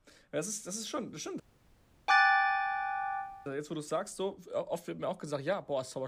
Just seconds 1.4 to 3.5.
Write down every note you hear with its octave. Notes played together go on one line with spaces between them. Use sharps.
G5 G#5 D6 F#6 A6